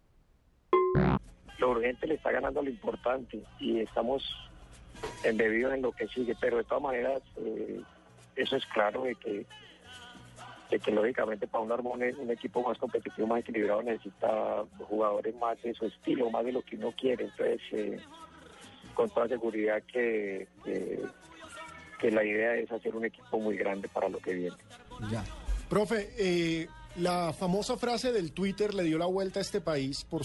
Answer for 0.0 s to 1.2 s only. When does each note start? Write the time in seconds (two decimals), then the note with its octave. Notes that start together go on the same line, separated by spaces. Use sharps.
0.73 F#4
0.95 C2 D3 F#3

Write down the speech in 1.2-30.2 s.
Lo urgente le está ganando lo importante y estamos embebidos en lo que sigue, pero de todas maneras eh, eso es claro de que, de que lógicamente para un armón un equipo más competitivo, más equilibrado necesita jugadores más de su estilo, más de lo que uno quiere, entonces eh, con toda seguridad que, que, la idea es hacer un equipo muy grande para lo que viene. Ya. Profe, eh, la famosa frase del Twitter le dio la vuelta a este país, por